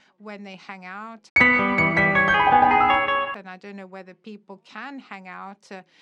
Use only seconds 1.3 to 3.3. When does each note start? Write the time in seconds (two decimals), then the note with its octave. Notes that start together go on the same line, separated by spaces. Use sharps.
1.36 C#7
1.40 B3 B6
1.59 G3
1.78 E3 C#7
1.97 G3 B6
2.15 C#5 G#6
2.28 G6
2.34 G#4
2.40 B5
2.47 G5
2.52 B3 G#5
2.62 G5
2.71 G#4 A#5
2.80 E6
2.90 C#5
3.08 C#5